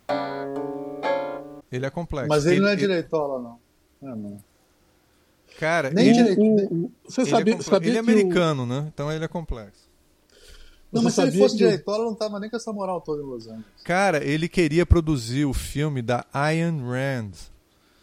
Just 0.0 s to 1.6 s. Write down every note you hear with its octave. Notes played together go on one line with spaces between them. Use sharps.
C#3 G3 B3 D4
D3
G3 C4 F4 A4 C#5